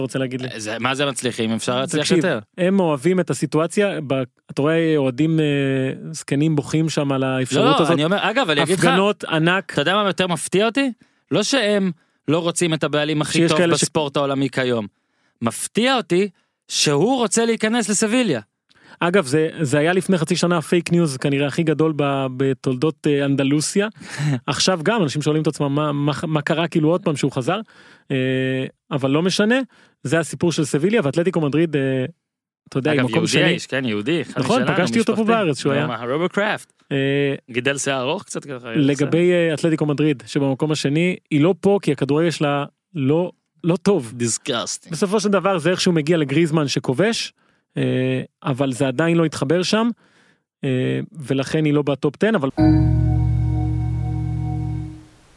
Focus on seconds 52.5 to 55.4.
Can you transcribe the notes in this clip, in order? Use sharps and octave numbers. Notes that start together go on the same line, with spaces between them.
C#2 A#2 D#3 D#4 F#5